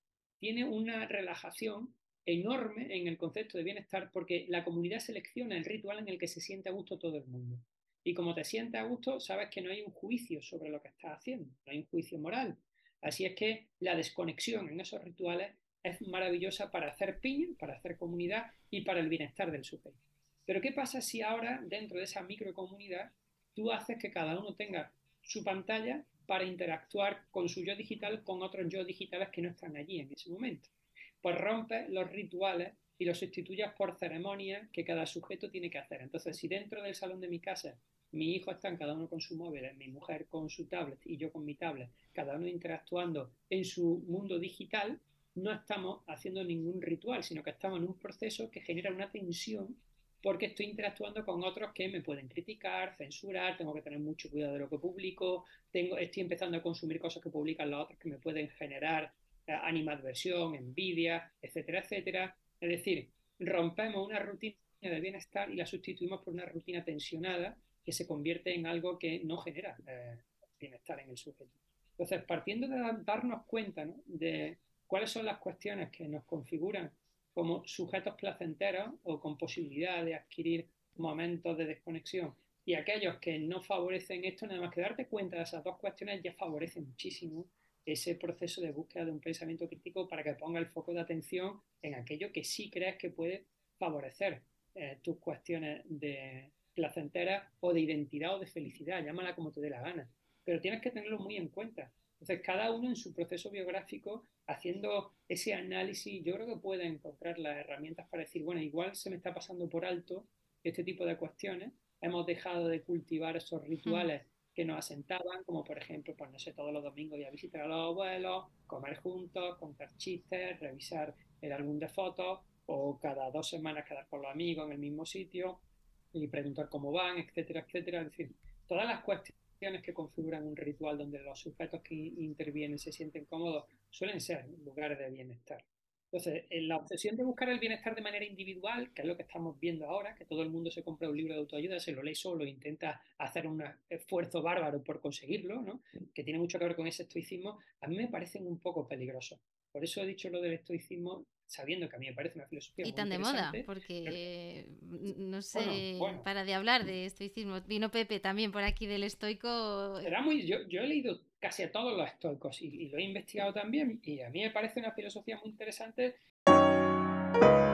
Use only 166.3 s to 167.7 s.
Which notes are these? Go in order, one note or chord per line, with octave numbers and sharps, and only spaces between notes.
F#2 D#3 F#3 C#4 C#5
A#4
C#2 C#3 G#3 D#4 B4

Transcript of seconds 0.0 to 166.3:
tiene una relajación enorme en el concepto de bienestar porque la comunidad selecciona el ritual en el que se siente a gusto todo el mundo. Y como te sientes a gusto, sabes que no hay un juicio sobre lo que estás haciendo, no hay un juicio moral. Así es que la desconexión en esos rituales es maravillosa para hacer piña, para hacer comunidad y para el bienestar del sujeto. Pero ¿qué pasa si ahora, dentro de esa microcomunidad, tú haces que cada uno tenga su pantalla para interactuar con su yo digital con otros yo digitales que no están allí en ese momento? Pues rompes los rituales y los sustituyas por ceremonias que cada sujeto tiene que hacer. Entonces, si dentro del salón de mi casa mi hijo está cada uno con su móvil, mi mujer con su tablet y yo con mi tablet, cada uno interactuando en su mundo digital, no estamos haciendo ningún ritual, sino que estamos en un proceso que genera una tensión porque estoy interactuando con otros que me pueden criticar, censurar, tengo que tener mucho cuidado de lo que publico, tengo, estoy empezando a consumir cosas que publican los otros que me pueden generar animadversión, envidia, etcétera, etcétera. Es decir, rompemos una rutina de bienestar y la sustituimos por una rutina tensionada que se convierte en algo que no genera eh, bienestar en el sujeto. Entonces, partiendo de darnos cuenta de cuáles son las cuestiones que nos configuran como sujetos placenteros o con posibilidad de adquirir momentos de desconexión y aquellos que no favorecen esto, nada más que darte cuenta de esas dos cuestiones ya favorece muchísimo ese proceso de búsqueda de un pensamiento crítico para que ponga el foco de atención en aquello que sí crees que puede favorecer eh, tus cuestiones de placentera o de identidad o de felicidad, llámala como te dé la gana. Pero tienes que tenerlo muy en cuenta. Entonces, cada uno en su proceso biográfico, haciendo ese análisis, yo creo que puede encontrar las herramientas para decir, bueno, igual se me está pasando por alto este tipo de cuestiones, hemos dejado de cultivar esos rituales que nos asentaban, como por ejemplo, pues no sé, todos los domingos ir a visitar a los abuelos, comer juntos, contar chistes, revisar el álbum de fotos, o cada dos semanas quedar con los amigos en el mismo sitio y preguntar cómo van, etcétera, etcétera. Es decir, todas las cuestiones que configuran un ritual donde los sujetos que intervienen se sienten cómodos suelen ser lugares de bienestar. Entonces, en la obsesión de buscar el bienestar de manera individual, que es lo que estamos viendo ahora, que todo el mundo se compra un libro de autoayuda, se lo lee solo e intenta hacer un esfuerzo bárbaro por conseguirlo, ¿no? que tiene mucho que ver con ese estoicismo, a mí me parecen un poco peligrosos. Por eso he dicho lo del estoicismo, sabiendo que a mí me parece una filosofía. Y tan de moda, porque no sé, para de hablar de estoicismo. Vino Pepe también por aquí del estoico. Era muy, yo, yo he leído casi a todos los estoicos y, lo he investigado también y a mí me parece una filosofía muy interesante,